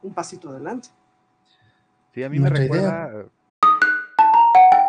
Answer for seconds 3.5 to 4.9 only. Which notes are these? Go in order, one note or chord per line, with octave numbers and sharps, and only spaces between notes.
D#6
F#6
A5
A#5
F#5
G5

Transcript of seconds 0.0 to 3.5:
pasito adelante. Sí, a mí me recuerda... Idea,